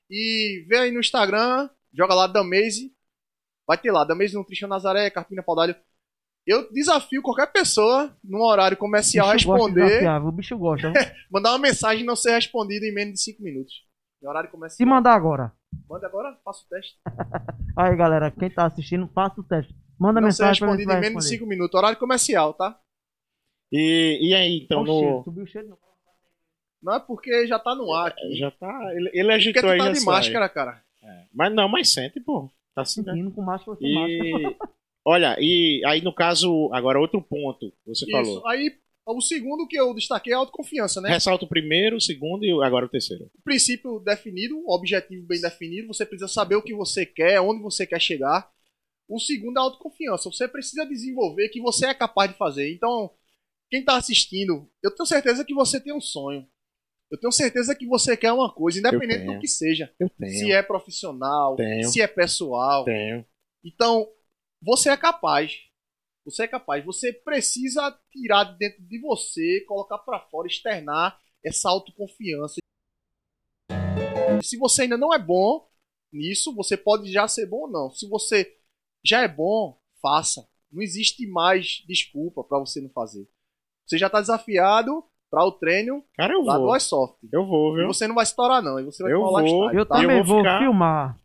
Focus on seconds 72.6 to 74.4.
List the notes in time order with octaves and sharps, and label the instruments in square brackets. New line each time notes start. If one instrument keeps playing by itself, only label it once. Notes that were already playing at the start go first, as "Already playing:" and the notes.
[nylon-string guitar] F#2 D#3 D5
A4 C#5
[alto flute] C5 [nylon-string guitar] E5 G#5
[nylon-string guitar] G#3 C#4 E4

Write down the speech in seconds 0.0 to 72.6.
E vê aí no Instagram, joga lá Damaze, vai ter lá, Damaze Nutrition Nazaré, Carpina Paudalho. Eu desafio qualquer pessoa, num horário comercial, a Bicho gosta de responder, O bicho gosta. mandar uma mensagem e não ser respondida em menos de 5 minutos. Em horário Se comercial. mandar agora. Manda agora, faça o teste. Aí, galera, quem tá assistindo, faça o teste. Manda não ser mensagem pra mim. respondido em menos de 5 minutos. Horário comercial, tá? E, e aí, então, no. Subiu o cheiro, não. Não é porque já tá no ar aqui. Já tá. Ele, ele Porque agitou tu aí tá de máscara, cara. Mas não, mas sente, pô. Tá sentindo. Com máscara sem máscara. Olha, e aí no caso, agora outro ponto, você Isso. falou. Aí, o segundo que eu destaquei é a autoconfiança, né? Ressalta o primeiro, o segundo e agora o terceiro. princípio definido, um objetivo bem definido, você precisa saber o que você quer, onde você quer chegar. O segundo é a autoconfiança. Você precisa desenvolver que você é capaz de fazer. Então, quem está assistindo, eu tenho certeza que você tem um sonho. Eu tenho certeza que você quer uma coisa, independente do que seja. Eu tenho. Se é profissional, Tenho. se é pessoal. Tenho. Então, você é capaz. Você é capaz. Você precisa tirar de dentro de você, colocar pra fora, externar essa autoconfiança.